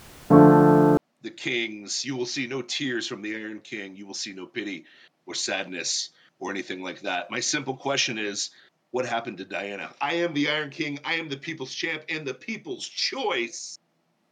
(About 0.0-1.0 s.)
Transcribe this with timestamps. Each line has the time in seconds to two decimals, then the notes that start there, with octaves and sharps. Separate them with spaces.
0.30 D3 F3 A3 D4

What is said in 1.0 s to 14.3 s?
the kings. You will see no tears from the Iron King. You will see no pity or sadness or anything like that. My simple question is what happened to Diana? I am the Iron King. I am the people's champ and the people's choice.